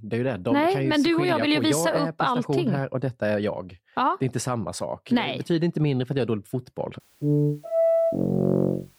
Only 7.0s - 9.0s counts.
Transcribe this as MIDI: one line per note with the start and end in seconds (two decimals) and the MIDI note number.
7.21 7.48 50
7.64 8.09 76
8.12 8.76 30